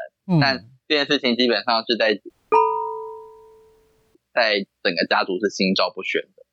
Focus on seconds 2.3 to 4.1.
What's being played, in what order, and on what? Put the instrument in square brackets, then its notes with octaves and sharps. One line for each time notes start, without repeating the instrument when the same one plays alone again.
[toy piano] A4 A#5 B5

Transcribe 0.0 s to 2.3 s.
能，嗯，但这件事情基本上是在